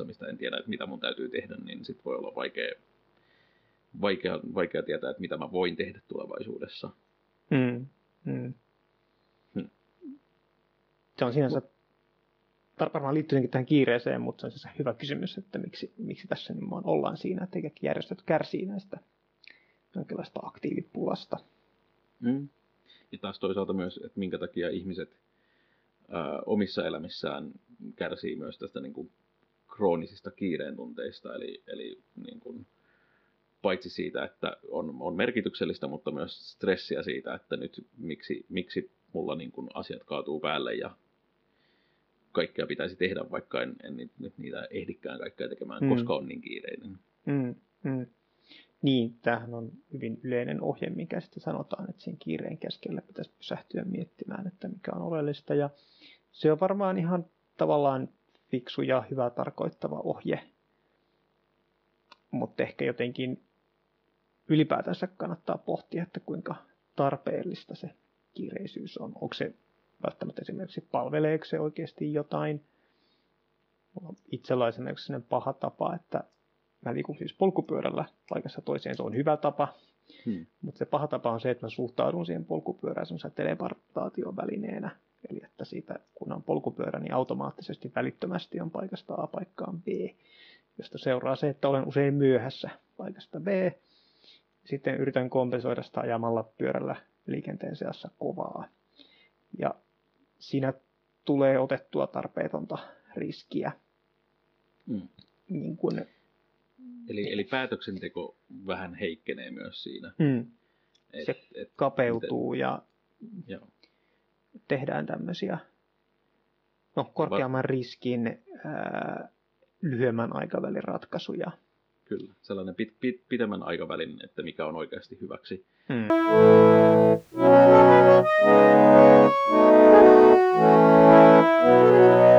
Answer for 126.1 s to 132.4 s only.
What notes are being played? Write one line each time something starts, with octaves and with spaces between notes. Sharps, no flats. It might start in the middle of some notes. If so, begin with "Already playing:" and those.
Already playing: E4
A2 E3 A3
B2 F#3 C#4 E4
F#4
A4
B4
C#5
D#5
C#3 G#3 B3 D#4
C#5
B2 A3 D#4
G#4
F#4
E3 A3 C#4
E4
B2 F#3 B3
A4
G#4
F#4
E4
D#4